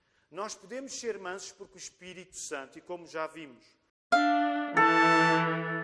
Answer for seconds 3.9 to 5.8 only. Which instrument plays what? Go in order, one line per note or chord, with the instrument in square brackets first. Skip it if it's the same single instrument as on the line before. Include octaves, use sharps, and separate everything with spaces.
[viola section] D4 [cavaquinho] E5 F5
[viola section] E3 [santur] A4 [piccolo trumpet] A5